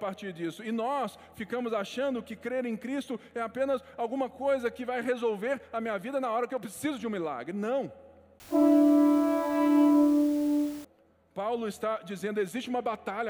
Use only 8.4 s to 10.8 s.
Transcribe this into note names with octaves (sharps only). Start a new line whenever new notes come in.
D4 E4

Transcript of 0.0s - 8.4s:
partir disso. E nós ficamos achando que crer em Cristo é apenas alguma coisa que vai resolver a minha vida na hora que eu preciso de um milagre. Não.